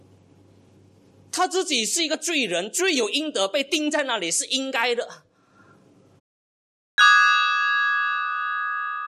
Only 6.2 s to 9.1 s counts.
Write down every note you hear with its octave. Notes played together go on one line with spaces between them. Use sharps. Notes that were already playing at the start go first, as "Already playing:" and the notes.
D6 D#6 F#6 G#6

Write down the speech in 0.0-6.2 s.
他自己是一个罪人，罪有应得，被钉在那里是应该的。